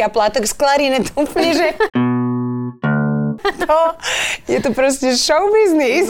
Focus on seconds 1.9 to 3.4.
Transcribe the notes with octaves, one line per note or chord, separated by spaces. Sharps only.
B2
D2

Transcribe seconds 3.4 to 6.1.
to je to proste show business.